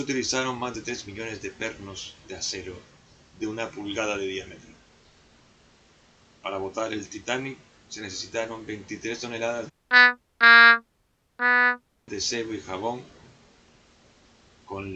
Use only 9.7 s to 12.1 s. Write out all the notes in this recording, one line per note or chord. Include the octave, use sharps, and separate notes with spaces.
B3
A#3
B3